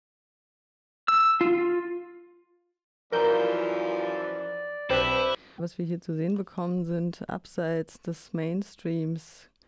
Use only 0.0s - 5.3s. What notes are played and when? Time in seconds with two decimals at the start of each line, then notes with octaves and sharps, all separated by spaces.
1.08 E6
1.41 F4
1.58 F4
3.12 F#2 E3 F3 A#4 D5 G6
4.90 B1 C4 D4 E4 G4 B4